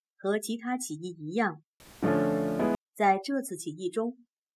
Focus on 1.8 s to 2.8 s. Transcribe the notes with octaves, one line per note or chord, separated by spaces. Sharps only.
D3 F3 A3 C#4
G#3 B3 E4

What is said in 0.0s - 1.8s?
和其他起义一样，